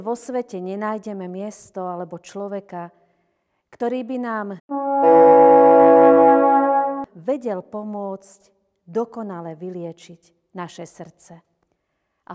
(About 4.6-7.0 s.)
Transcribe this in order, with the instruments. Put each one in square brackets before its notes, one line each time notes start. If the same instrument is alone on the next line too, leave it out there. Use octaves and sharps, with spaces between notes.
[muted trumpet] C#4
[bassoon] E3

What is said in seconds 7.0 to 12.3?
vedel pomôcť dokonale vyliečiť naše srdce. A